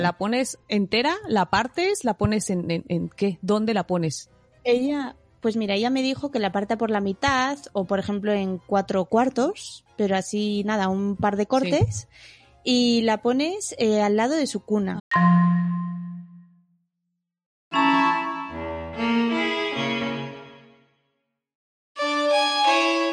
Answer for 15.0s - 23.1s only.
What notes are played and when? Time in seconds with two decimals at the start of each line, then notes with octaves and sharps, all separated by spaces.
15.11 F3 C6 A#6
17.74 C#4 E4 A5 A#5 C#6
18.50 E2
18.95 A#3 A4
19.32 E4 G#4
19.75 C#3 A#3 C#4
21.97 D4 D5
22.32 G#5
22.65 E4 C#5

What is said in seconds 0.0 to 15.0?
bien. ¿La pones entera? ¿La partes? ¿La pones en, en, en qué? ¿Dónde la pones? Ella, pues mira, ella me dijo que la parta por la mitad o por ejemplo en cuatro cuartos, pero así nada, un par de cortes. Y la pones eh, al lado de su cuna.